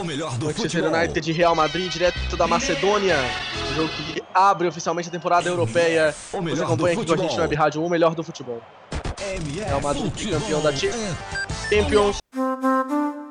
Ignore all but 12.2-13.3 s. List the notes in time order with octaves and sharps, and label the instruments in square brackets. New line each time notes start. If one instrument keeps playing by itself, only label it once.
[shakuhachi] C4
C4
D4